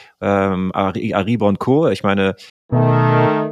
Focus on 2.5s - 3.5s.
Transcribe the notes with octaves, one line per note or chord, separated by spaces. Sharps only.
B2 D#3 A3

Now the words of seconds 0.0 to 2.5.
ähm, Ariba und Co. Ich meine,